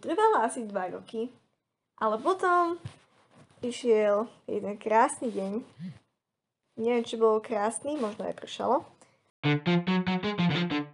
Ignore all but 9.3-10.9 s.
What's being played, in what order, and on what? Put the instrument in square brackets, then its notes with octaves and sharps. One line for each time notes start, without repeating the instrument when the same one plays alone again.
[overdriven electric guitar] D3
F3
F#3
F#3
G#3
F3
D3
F3
D3